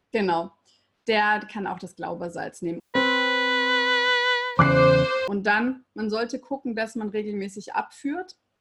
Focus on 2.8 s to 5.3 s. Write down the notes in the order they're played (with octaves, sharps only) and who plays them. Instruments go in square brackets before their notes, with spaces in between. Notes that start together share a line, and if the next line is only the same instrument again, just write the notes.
[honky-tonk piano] C4 [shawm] B4
[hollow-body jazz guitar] E2 C#3 [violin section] C5 [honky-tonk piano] D6 F#6 C7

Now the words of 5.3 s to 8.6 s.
Und dann, man sollte gucken, dass man regelmäßig abführt.